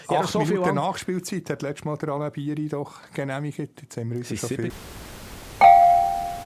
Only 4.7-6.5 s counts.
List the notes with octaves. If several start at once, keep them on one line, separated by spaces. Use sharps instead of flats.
F5 G5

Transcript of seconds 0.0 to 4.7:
Ja, Acht so viel Minuten Nachspielzeit hat letztes Mal der Alain Bieri doch genehmigt. Jetzt haben wir uns schon viel mehr.